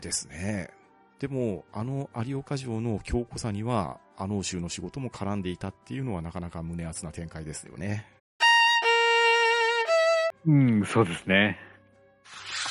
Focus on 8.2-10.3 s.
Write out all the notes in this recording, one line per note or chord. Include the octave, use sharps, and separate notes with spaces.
A#5
A#4
E5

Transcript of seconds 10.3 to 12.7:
うん、そうですね。